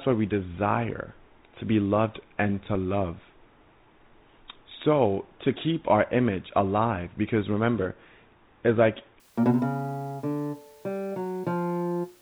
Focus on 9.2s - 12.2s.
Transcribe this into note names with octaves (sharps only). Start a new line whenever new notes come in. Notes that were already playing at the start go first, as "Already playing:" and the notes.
A#2
B2
C3
C#3
D3
G3
F#3
F3